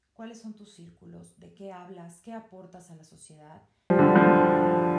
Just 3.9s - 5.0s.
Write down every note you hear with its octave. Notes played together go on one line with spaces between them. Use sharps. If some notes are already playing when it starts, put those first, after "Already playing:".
Already playing: F3 G3
D3
F3